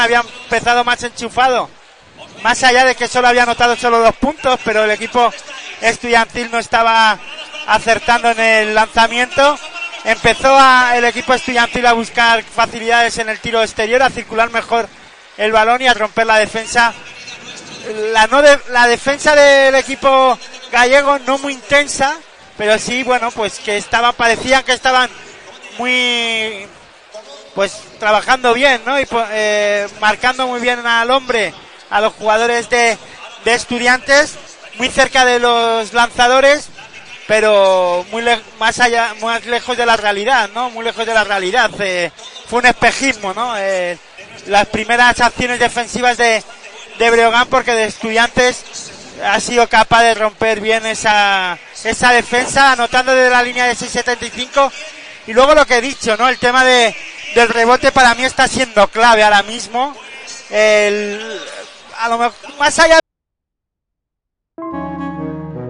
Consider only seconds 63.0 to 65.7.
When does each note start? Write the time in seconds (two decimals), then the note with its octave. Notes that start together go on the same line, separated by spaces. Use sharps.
64.58 E4 C6
64.72 D#2 F3 C#4 D#4
64.98 C#4
65.14 D#3
65.53 B2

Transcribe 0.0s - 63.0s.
había empezado más enchufado, más allá de que solo había anotado solo dos puntos, pero el equipo estudiantil no estaba acertando en el lanzamiento. Empezó el equipo estudiantil a buscar facilidades en el tiro exterior, a circular mejor el balón y a romper la defensa. La, no de- la defensa del equipo gallego no muy intensa, pero sí, bueno, pues que estaban, parecían que estaban muy, pues trabajando bien, ¿no? Y eh, marcando muy bien al hombre, a los jugadores de, estudiantes, muy cerca de los lanzadores, pero muy más allá, más lejos de la realidad, ¿no? Muy lejos de la realidad. eh, fue un espejismo, ¿no? Eh, las primeras acciones defensivas de, de Breogán porque de estudiantes ha sido capaz de romper bien esa, esa defensa, anotando desde la línea de 6.75. Y luego lo que he dicho, ¿no? El tema de, del rebote para mí está siendo clave ahora mismo. El, a lo mejor, más allá